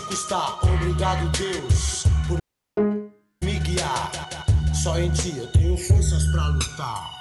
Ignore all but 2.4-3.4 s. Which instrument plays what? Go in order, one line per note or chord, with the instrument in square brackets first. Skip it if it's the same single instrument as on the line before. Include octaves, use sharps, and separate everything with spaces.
[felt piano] G#3